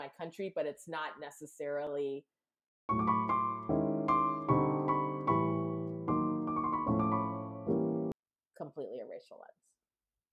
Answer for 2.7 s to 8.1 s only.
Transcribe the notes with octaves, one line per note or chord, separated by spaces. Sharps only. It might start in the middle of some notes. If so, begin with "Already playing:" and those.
A2 F#3 A3 C#6
D6
B5 C#6
C6 D6
D#3 G#3 C#4 E4
C6 D6
D3 G3 C4 D#4 B5 C#6
B5 C#6
A2 E3 G3 B5 C#6
D#3 F#3 A#3 D#4 C6 D6
D6
C#6
C6
B5 C#6
A2 F3 A3 C#4 C#6
D6
B5 C#6
E3 G3 A#3 C#4 E4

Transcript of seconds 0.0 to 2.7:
my country, but it's not necessarily